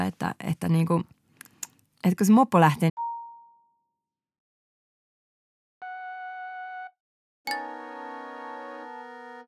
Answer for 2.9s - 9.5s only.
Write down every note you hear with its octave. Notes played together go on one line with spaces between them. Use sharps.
A#5
F#5
B3 C#4 D#4 A#4 C#5 G#5 A5 A6